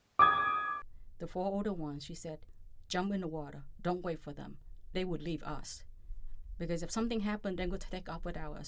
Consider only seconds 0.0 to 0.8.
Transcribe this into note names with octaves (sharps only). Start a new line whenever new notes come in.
D6 D#6 G#6